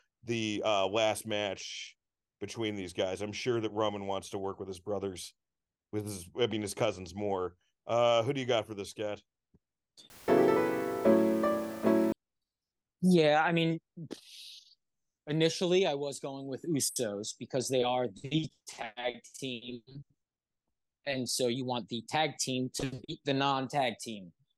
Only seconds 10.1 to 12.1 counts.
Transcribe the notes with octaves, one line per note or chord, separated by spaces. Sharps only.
C#3 F#3 B3 E4 A4
G4
A4
B4
A2 F#3 C#4 E4
D5
A2 F#3 C#4 E4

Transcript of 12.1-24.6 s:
Yeah, I mean, initially I was going with Usos because they are the tag team. And so you want the tag team to beat the non tag team.